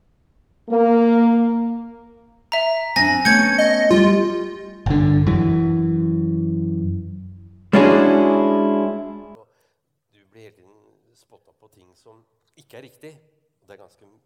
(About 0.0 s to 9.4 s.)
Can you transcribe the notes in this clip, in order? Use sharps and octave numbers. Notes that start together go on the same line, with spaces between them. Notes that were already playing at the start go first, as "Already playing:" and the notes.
A#3
E5 A#5
C4 D4 G#5 A#6
A3 B3 C#4 G6 G#6 C#7
D#5
G3 F4
G1 D3
F#2 E3
G#3 C#4 D4 E4 F#4 G#4